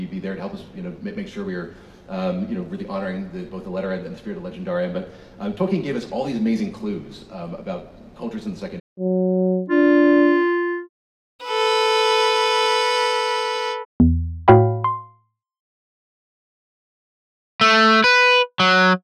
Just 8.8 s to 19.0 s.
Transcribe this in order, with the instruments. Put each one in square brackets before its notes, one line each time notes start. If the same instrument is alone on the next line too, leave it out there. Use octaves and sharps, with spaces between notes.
[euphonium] F#3
[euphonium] D4 [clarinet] F4
[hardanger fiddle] A4 B4
[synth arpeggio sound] E2
A2 F#4 C#5 F5 G5 B5
C6
[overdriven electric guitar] A3
B4
F#3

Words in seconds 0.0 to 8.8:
be there to help us you know make, sure we were um, you know really honoring the, both the letter and the spirit of Legendarium. But um, Tolkien gave us all these amazing clues um, about cultures in the Second